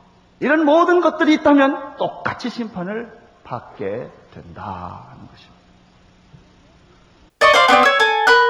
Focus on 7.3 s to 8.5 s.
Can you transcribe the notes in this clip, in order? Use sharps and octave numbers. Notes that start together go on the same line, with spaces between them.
D5 D#5 C#6
C5 D5 F5 C6
B3 C4 D5 G5
C#5 E6
A4 G#5
A#4 B5 F#6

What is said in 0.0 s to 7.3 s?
이런 모든 것들이 있다면 똑같이 심판을 받게 된다 하는 것입니다.